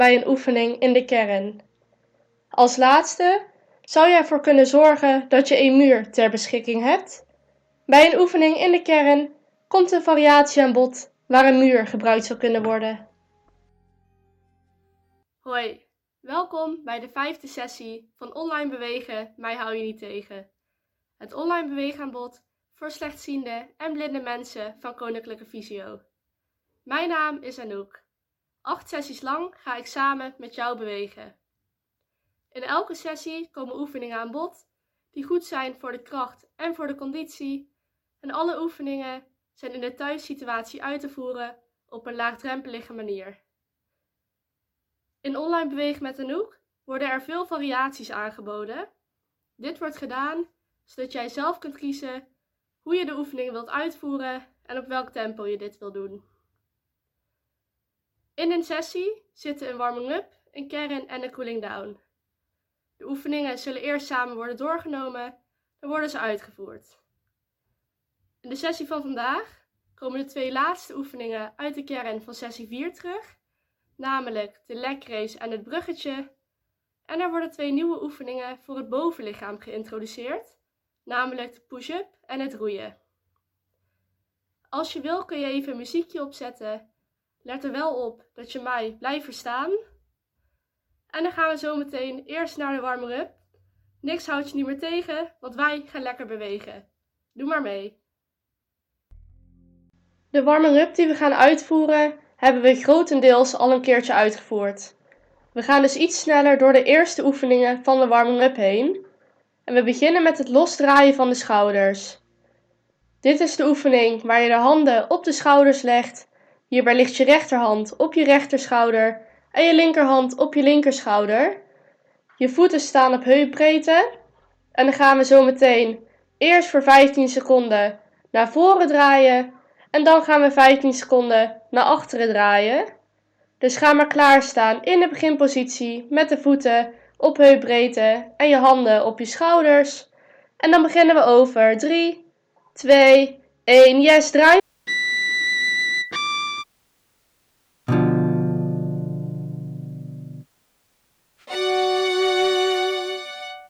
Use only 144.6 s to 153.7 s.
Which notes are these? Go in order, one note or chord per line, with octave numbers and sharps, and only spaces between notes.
B6
D6
B2 D3 F3
F#4 D5 F#5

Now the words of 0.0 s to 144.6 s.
bij een oefening in de kern. Als laatste zou je ervoor kunnen zorgen dat je een muur ter beschikking hebt. Bij een oefening in de kern komt een variatie aan bod waar een muur gebruikt zou kunnen worden. Hoi, welkom bij de vijfde sessie van Online Bewegen, mij hou je niet tegen. Het online beweegaanbod voor slechtziende en blinde mensen van Koninklijke Visio. Mijn naam is Anouk. Acht sessies lang ga ik samen met jou bewegen. In elke sessie komen oefeningen aan bod die goed zijn voor de kracht en voor de conditie. En alle oefeningen zijn in de thuissituatie uit te voeren op een laagdrempelige manier. In online bewegen met Anouk worden er veel variaties aangeboden. Dit wordt gedaan zodat jij zelf kunt kiezen hoe je de oefeningen wilt uitvoeren en op welk tempo je dit wil doen. In een sessie zitten een warming-up, een kern en een cooling down. De oefeningen zullen eerst samen worden doorgenomen, dan worden ze uitgevoerd. In de sessie van vandaag komen de twee laatste oefeningen uit de kern van sessie 4 terug, namelijk de leg race en het bruggetje. En er worden twee nieuwe oefeningen voor het bovenlichaam geïntroduceerd, namelijk de push-up en het roeien. Als je wil kun je even een muziekje opzetten. Let er wel op dat je mij blijft verstaan. En dan gaan we zo meteen eerst naar de warming-up. Niks houdt je niet meer tegen, want wij gaan lekker bewegen. Doe maar mee. De warming-up die we gaan uitvoeren, hebben we grotendeels al een keertje uitgevoerd. We gaan dus iets sneller door de eerste oefeningen van de warming-up heen. En we beginnen met het losdraaien van de schouders. Dit is de oefening waar je de handen op de schouders legt. Hierbij ligt je rechterhand op je rechterschouder en je linkerhand op je linkerschouder. Je voeten staan op heupbreedte. En dan gaan we zo meteen eerst voor 15 seconden naar voren draaien. En dan gaan we 15 seconden naar achteren draaien. Dus ga maar klaarstaan in de beginpositie met de voeten op heupbreedte en je handen op je schouders. En dan beginnen we over 3, 2, 1. Yes, draai